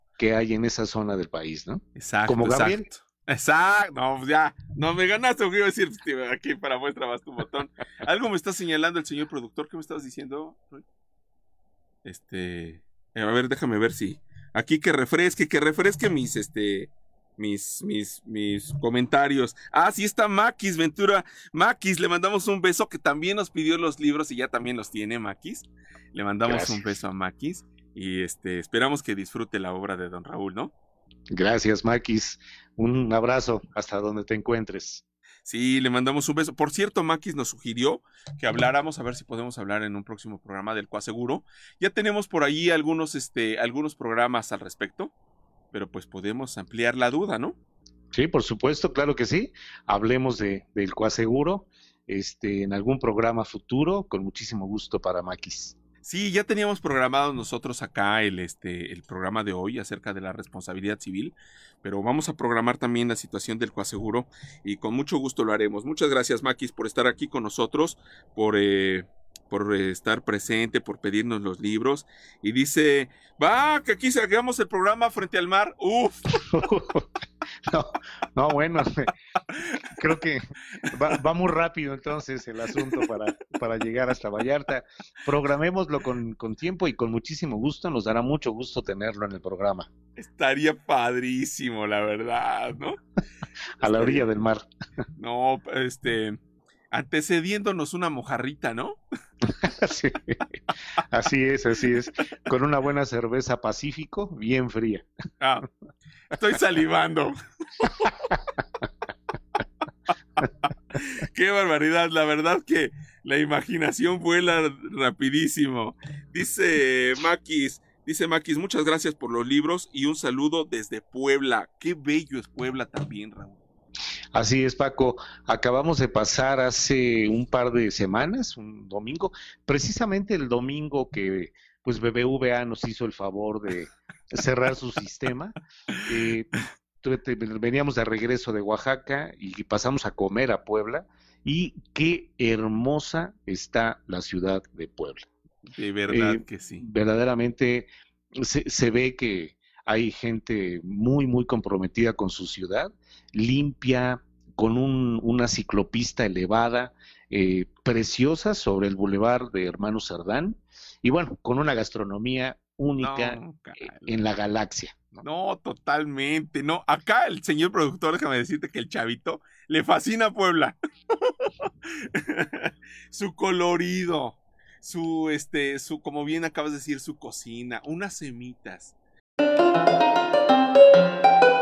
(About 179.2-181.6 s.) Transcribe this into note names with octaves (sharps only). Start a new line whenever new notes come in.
D4
F4
E3
F5
D#4
F4
D5
C4
C#5
F3
G5
B4